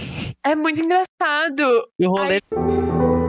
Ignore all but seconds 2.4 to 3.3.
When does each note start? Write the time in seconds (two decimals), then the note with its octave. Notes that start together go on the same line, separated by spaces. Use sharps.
2.52 A4
2.56 E2 G4
2.78 A4
2.89 E2
3.00 B4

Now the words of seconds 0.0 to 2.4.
É muito engraçado. E o rolê Ai.